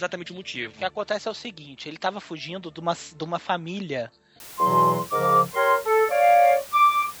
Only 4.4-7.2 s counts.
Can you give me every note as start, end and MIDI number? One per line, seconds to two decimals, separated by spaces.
4.60 5.00 40
4.60 5.00 47
4.60 5.00 52
4.60 5.00 54
4.60 5.00 84
5.12 5.42 44
5.12 5.42 49
5.12 5.42 53
5.12 5.42 70
5.12 5.42 86
5.55 5.76 67
5.55 5.76 70
5.55 5.76 73
5.55 5.76 84
5.86 6.04 69
6.10 6.56 73
6.10 6.56 74
6.10 6.56 77
6.73 7.03 86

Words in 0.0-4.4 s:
exatamente o motivo. O que acontece é o seguinte: ele tava fugindo de uma, de uma família